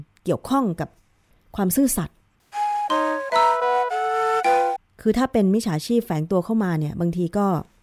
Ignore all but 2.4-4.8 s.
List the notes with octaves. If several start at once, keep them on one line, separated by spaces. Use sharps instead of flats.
G#5
D#4 C#5 C6
B4 E5 A#5 E6
B4 F#5
A4 F#5
F4 B4 G5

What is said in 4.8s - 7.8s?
คือถ้าเป็นมิจฉาชีพแฝงตัวเข้ามาเนี่ย บางทีก็